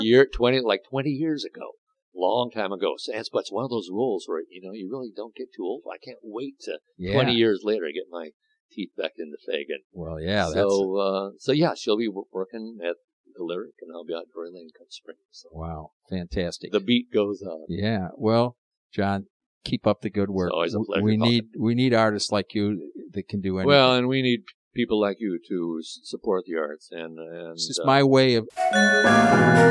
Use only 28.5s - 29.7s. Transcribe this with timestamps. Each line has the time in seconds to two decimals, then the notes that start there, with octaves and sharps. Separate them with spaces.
28.57 E5 F#5
28.73 G#3 C#5 F#6 A6
28.91 G#4
29.04 A1 A#3 F5 D6 G#6
29.30 G#2 B2 E3 B4
29.56 C4 A#4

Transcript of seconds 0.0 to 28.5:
Year twenty, like twenty years ago, long time ago. So it's, but it's one of those roles where you know you really don't get too old. I can't wait to Yeah. twenty years later get my teeth back into Fagin. Well, yeah. That's so uh, so yeah, she'll be working at the Lyric, and I'll be out Lane come spring. So wow, fantastic. the beat goes on. yeah. Well, John, keep up the good work. always a pleasure we talking. need we need artists like you that can do anything. Well, and we need people like you to support the arts, and and It's just uh, my way of